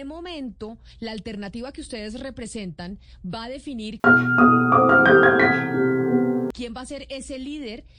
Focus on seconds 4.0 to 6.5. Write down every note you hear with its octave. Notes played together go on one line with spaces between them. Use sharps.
B2 F6
B2 D#6
C4 D6
F6
G3 G6
G#6
C3 B6
C3
B3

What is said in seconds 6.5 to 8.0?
quién va a ser ese líder